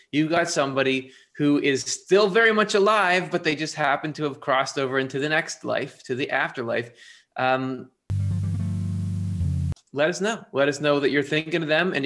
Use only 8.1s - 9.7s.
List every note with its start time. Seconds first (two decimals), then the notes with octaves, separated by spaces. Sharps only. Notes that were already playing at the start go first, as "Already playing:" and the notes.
Already playing: G2 D3
8.20 G3
8.31 F3
8.43 E3 G3
8.54 A#3
8.59 F3 A3
9.40 F2 C#3